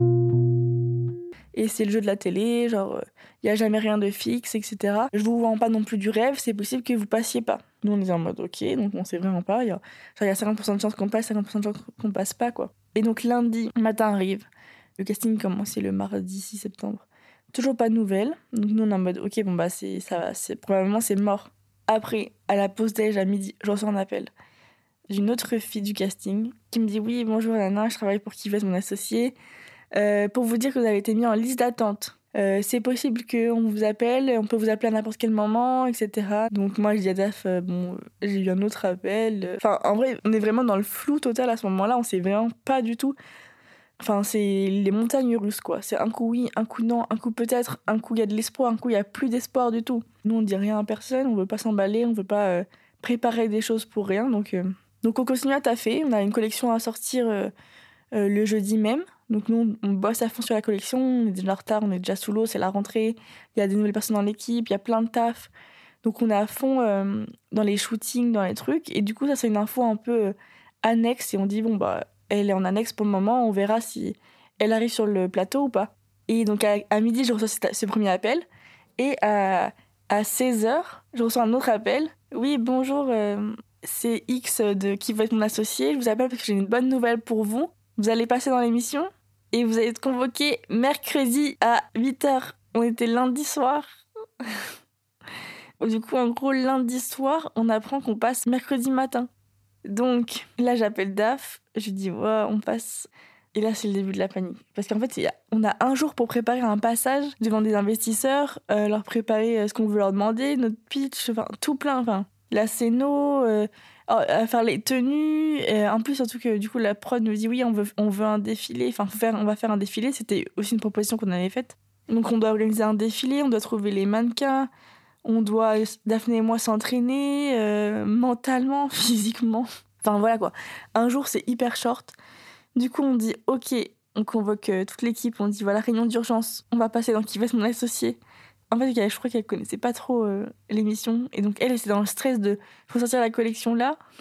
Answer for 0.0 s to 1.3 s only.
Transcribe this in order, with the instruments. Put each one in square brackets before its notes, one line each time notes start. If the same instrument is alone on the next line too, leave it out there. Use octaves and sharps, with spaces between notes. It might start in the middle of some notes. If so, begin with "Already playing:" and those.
Already playing: [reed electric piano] B2 F4
B2